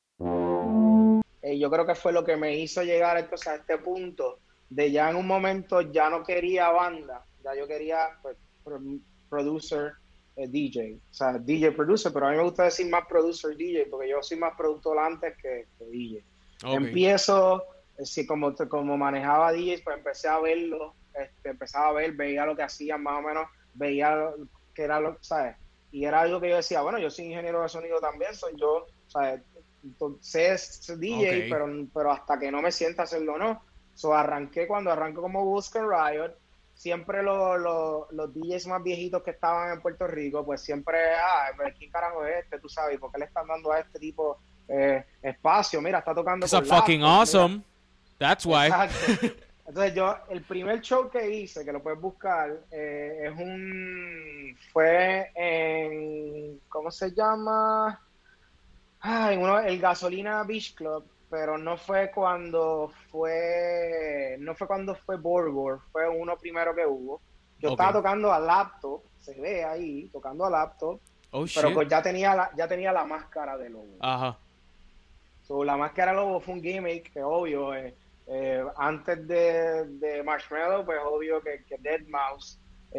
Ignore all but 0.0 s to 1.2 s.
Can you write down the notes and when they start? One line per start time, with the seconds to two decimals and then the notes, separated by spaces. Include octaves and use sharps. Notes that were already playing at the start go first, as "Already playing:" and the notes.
0.20 F2
0.63 A3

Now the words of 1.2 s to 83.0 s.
eh, yo creo que fue lo que me hizo llegar entonces a este punto de ya en un momento ya no quería banda, ya yo quería pues, producer, eh, DJ, o sea, DJ producer, pero a mí me gusta decir más producer DJ porque yo soy más productor antes que, DJ. Empiezo, eh, si como, como manejaba DJ, pues empecé a verlo este, empezaba a ver, veía lo que hacían más o menos, veía que era lo, ¿sabes? Y era algo que yo decía, bueno, yo soy ingeniero de sonido también, soy yo, ¿sabes? Entonces, DJ, pero, pero hasta que no me sienta hacerlo no. So arranqué cuando arranco como Busca Riot, siempre lo- lo- los DJs más viejitos que estaban en Puerto Rico, pues siempre, ah, pero ¿quién carajo es este? Tú sabes, ¿y ¿por qué le están dando a este tipo eh, espacio? Mira, está tocando It's a fucking laptop, mira. awesome. That's why. Exacto. Entonces yo, el primer show que hice, que lo puedes buscar, eh, es un, fue en, ¿cómo se llama? Ay, uno, el Gasolina Beach Club, pero no fue cuando fue, no fue cuando fue Borbor, fue uno primero que hubo. Yo estaba tocando a laptop, se ve ahí, tocando a laptop, Oh pero shit. pues ya tenía la, ya tenía la máscara de lobo. Ajá. So, la máscara lobo fue un gimmick que obvio, eh, eh, antes de, de Marshmallow, pues obvio que, que Dead Mouse.